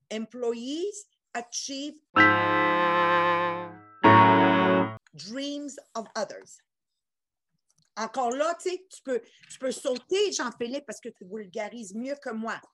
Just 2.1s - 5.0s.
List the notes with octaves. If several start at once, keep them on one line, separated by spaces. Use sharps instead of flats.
G#2 F3 E6 G6 B6 F7
F#2 A2 F#3 E4 A#5 C#6